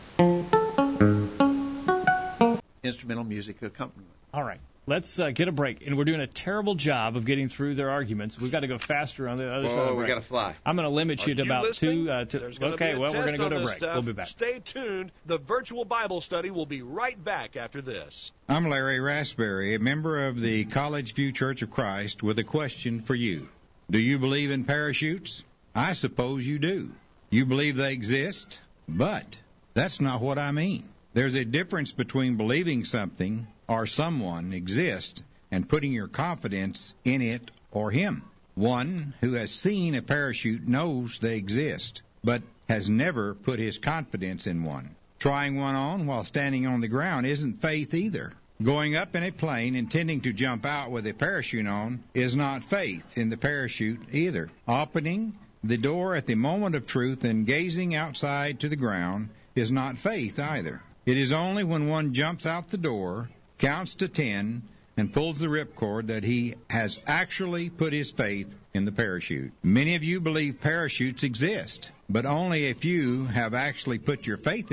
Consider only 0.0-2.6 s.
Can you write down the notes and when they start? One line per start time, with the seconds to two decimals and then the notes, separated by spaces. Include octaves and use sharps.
0.19 F3
0.53 A4
0.78 C#4
1.01 G#2
1.40 C#4
1.88 F#4
2.07 F#5
2.41 A#3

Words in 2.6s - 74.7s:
instrumental music accompaniment. All right. Let's uh, get a break, and we're doing a terrible job of getting through their arguments. We've got to go faster on the other Whoa, side. Of we got to fly. I'm going to limit you Are to you about listening? two. Uh, two gonna okay, well, we're going to go to a break. stuff. We'll be back. Stay tuned. The virtual Bible study will be right back after this. I'm Larry Raspberry, a member of the College View Church of Christ, with a question for you. Do you believe in parachutes? I suppose you do. You believe they exist? But that's not what I mean. There's a difference between believing something or someone exists and putting your confidence in it or him. One who has seen a parachute knows they exist, but has never put his confidence in one. Trying one on while standing on the ground isn't faith either. Going up in a plane intending to jump out with a parachute on is not faith in the parachute either. Opening the door at the moment of truth and gazing outside to the ground is not faith either. It is only when one jumps out the door, counts to ten, and pulls the ripcord that he has actually put his faith in the parachute. Many of you believe parachutes exist, but only a few have actually put your faith